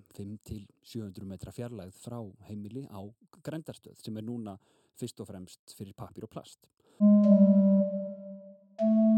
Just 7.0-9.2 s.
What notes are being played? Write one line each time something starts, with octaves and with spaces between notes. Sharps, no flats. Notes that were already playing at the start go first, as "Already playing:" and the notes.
Already playing: G#3
G3
A3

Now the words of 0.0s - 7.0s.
5-700 metra fjarlægð frá heimili á grendarstöð sem er núna fyrst og fremst fyrir papír og plast.